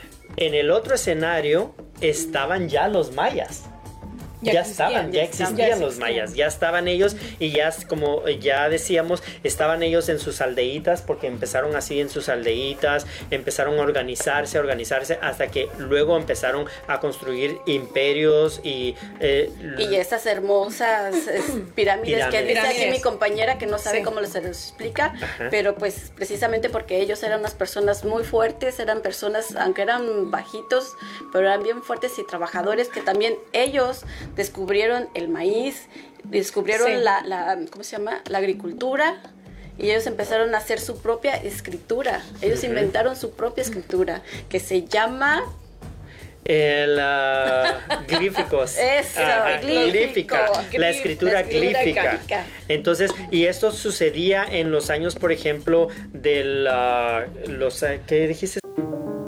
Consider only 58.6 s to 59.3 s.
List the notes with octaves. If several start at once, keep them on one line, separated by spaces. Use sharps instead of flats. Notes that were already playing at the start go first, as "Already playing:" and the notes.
G4
D#3
D4
G#3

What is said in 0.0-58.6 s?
En el otro escenario estaban ya los mayas. Ya Ya, existían, estaban, ya ya existían. los mayas, ya estaban ellos y ya como ya decíamos, estaban ellos en sus aldeitas porque empezaron así en sus aldeitas, empezaron a organizarse, a organizarse hasta que luego empezaron a construir imperios y eh, Y esas hermosas es, pirámides, que dice aquí mi compañera que no sabe Sí. cómo se les explica, Ajá. pero pues precisamente porque ellos eran unas personas muy fuertes, eran personas, aunque eran bajitos, pero eran bien fuertes y trabajadores, que también ellos descubrieron el maíz, descubrieron Sí. la, la, ¿cómo se llama? La agricultura. Y ellos empezaron a hacer su propia escritura. Ellos inventaron su propia escritura, que se llama el ah, glíficos. Eso, Ajá, glífico. glífica, Glif- la escritura la escritura glífica. glífica. Entonces, y esto sucedía en los años, por ejemplo, del ah, los ah, ¿qué dijiste?